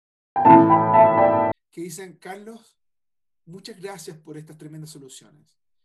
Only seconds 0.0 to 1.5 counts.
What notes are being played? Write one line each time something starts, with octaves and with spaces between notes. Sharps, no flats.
G5
A2 E3 E5 A5
G5 B5
E5 A5
D5 G5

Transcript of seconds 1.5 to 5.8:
que dicen, Carlos, muchas gracias por estas tremendas soluciones.